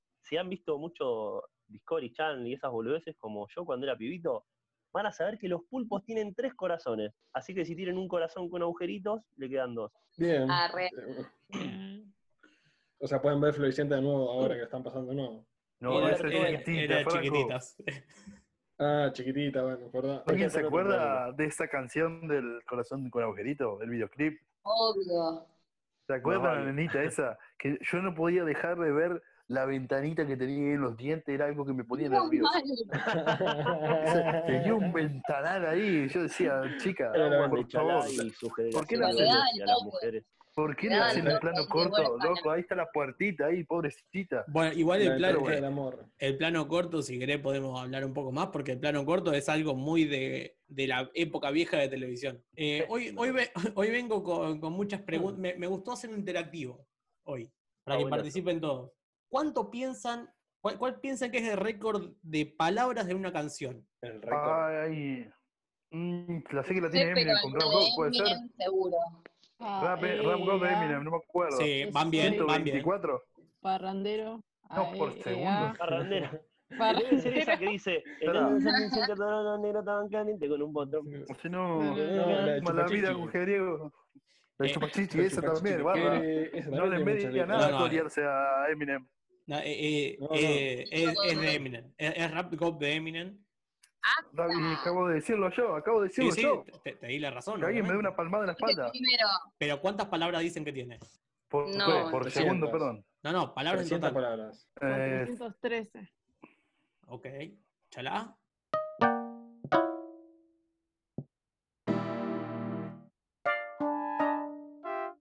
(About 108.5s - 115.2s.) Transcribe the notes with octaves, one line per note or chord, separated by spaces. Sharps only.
D#5
A#3 D5 F#5 G5
E4 F4 C#5 D#5 F#5
A#2 D#3 G3 E4
D5 F5
D4 G#5 A5 B5
D4 D#5 A#5
F4 G4 E5